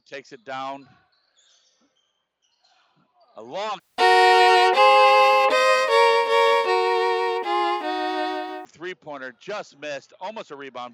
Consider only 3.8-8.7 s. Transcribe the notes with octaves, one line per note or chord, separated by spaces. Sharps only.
F#4 A#4
G#4 C5
C5 D#5
A#4 C#5
A#4 C#5
F#4 A#4
F4 G#4
D#4 F#4